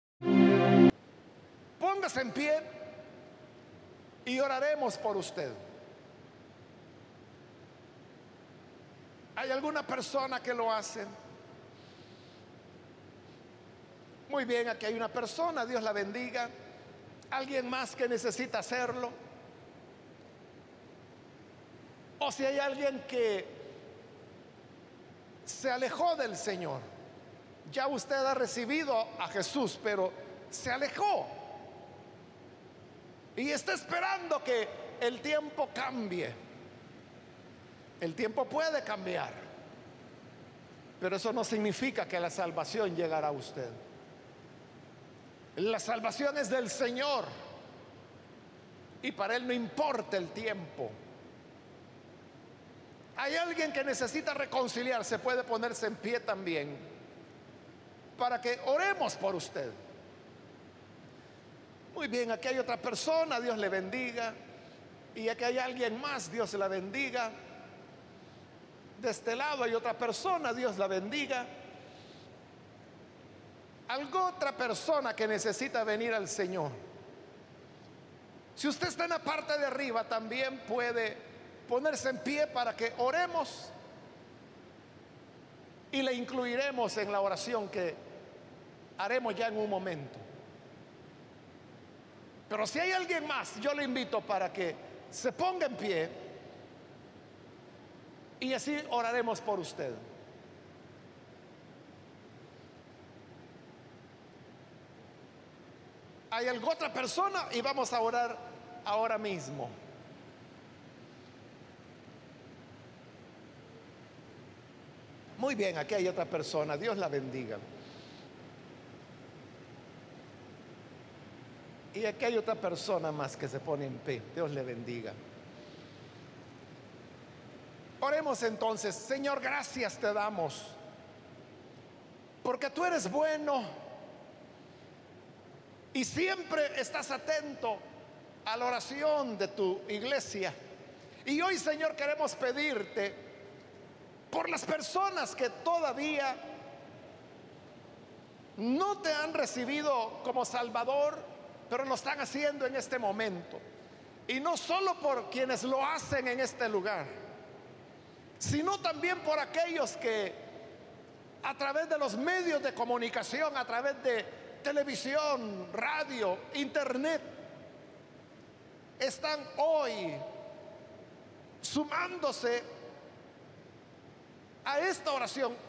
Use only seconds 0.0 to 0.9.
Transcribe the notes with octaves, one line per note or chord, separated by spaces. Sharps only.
C3 G3 F4